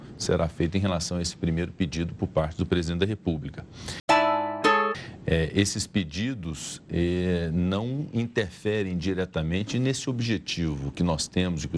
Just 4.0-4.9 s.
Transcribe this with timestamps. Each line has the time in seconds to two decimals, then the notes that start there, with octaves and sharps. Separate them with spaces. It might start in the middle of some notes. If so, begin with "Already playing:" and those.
4.09 G#2 E4 D5 E5 G#5 A5
4.64 G#3 G#4 A4 C#5